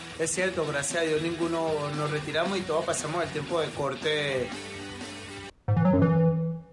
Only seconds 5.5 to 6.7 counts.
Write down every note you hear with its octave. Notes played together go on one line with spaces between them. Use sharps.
G#2
E3
F#3
F#2
E3